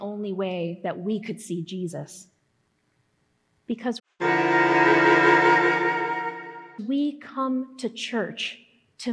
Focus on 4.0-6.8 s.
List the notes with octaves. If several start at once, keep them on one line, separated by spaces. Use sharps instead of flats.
D3 F3 E4 A#4 F#5 A#5